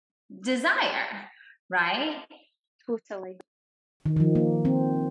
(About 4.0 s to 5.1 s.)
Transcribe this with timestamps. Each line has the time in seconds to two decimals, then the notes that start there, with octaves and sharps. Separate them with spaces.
4.06 D#3
4.17 D#3
4.20 F3
4.35 A#3
4.65 C4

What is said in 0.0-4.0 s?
desire right? Totally.